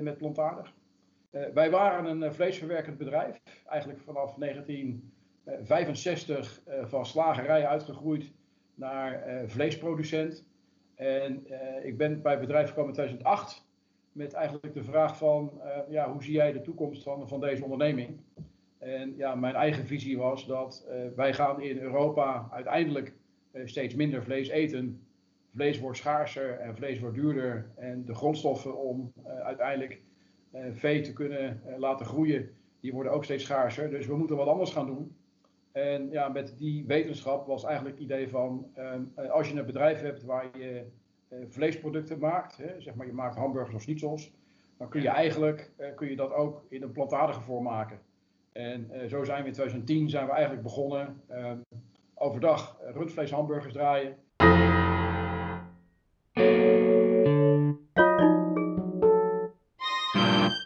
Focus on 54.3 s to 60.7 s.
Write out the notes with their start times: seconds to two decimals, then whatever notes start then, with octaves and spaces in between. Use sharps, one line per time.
54.40 F1 F2 E3 D#6 A#6
56.37 F#3 A#3 B3 A4 C#5
57.26 D3
57.97 F#3 F4 C#5 D#5 F5
58.19 F3 D#4 E4 D5 D#5
58.57 G#4
58.77 F#3
59.02 A4
59.81 C6 D#6 A#6
60.15 G2 A#2 G6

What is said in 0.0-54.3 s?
met plantaardig. wij waren een vleesverwerkend bedrijf, eigenlijk vanaf 1965 van slagerij uitgegroeid naar vleesproducent. En uh, ik ben bij het bedrijf gekomen in 2008 met eigenlijk de vraag van, uh, ja, hoe zie jij de toekomst van, van deze onderneming? En ja, mijn eigen visie was dat uh, wij gaan in Europa uiteindelijk steeds minder vlees eten. Vlees wordt schaarser en vlees wordt duurder. En de grondstoffen om uiteindelijk vee te kunnen laten groeien, die worden ook steeds schaarser. Dus we moeten wat anders gaan doen. En ja, met die wetenschap was eigenlijk het idee van, uh, als je een bedrijf hebt waar je uh, vleesproducten maakt, hè, zeg maar je maakt hamburgers of schnitzels, dan kun je eigenlijk uh, kun je dat ook in een plantaardige vorm maken. En zo zijn we in 2010 zijn we eigenlijk begonnen ehm, overdag rundvlees hamburgers draaien,